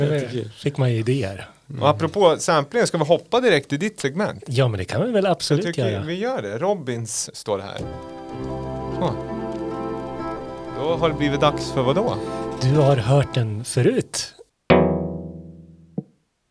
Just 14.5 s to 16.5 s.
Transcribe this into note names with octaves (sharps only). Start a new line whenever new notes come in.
E2 D#3 E3 F#3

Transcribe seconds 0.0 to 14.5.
Nu fick man ju idéer. Och apropå sampling, ska vi hoppa direkt till ditt segment? Ja, men det kan vi väl Jag absolut tycker göra. vi gör det. Robins står det här. Så. Då har det blivit dags för vad då? Du har hört den förut.